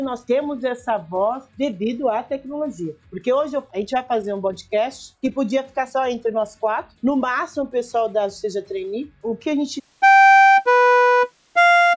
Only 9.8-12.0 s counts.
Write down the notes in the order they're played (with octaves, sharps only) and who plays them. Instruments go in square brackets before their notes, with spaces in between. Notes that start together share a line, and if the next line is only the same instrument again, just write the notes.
[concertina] G5
B4
F5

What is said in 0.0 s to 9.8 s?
nós temos essa voz devido à tecnologia. Porque hoje a gente vai fazer um podcast que podia ficar só entre nós quatro. No máximo, o pessoal da Seja Trainee. O que a gente